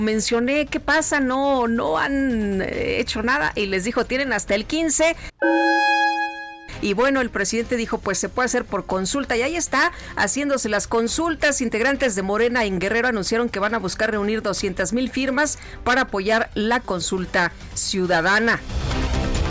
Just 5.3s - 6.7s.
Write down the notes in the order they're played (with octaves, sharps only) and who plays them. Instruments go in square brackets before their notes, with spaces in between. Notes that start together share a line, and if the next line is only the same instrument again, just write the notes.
[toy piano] E4 C#5 [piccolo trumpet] G#5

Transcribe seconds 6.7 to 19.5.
y bueno, el presidente dijo, pues se puede hacer por consulta y ahí está haciéndose las consultas. Integrantes de Morena en Guerrero anunciaron que van a buscar reunir 200 mil firmas para apoyar la consulta ciudadana.